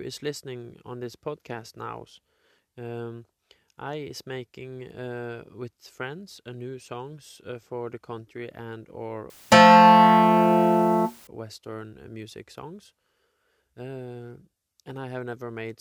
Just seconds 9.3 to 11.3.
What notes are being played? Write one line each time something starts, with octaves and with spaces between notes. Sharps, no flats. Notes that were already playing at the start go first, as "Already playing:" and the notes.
F3 A3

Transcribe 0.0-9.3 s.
is listening on this podcast now um, I is making uh, with friends a new songs uh, for the country and or